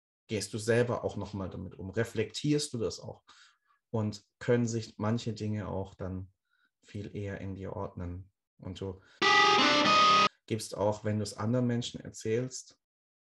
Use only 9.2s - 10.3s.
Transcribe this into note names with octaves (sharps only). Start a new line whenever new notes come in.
G4 G#4
C4 D4
G3 D#5